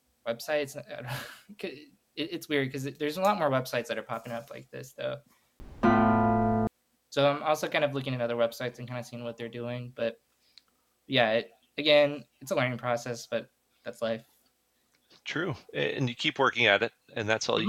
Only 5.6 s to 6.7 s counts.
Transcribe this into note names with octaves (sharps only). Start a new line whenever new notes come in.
A2 B3 F4 B5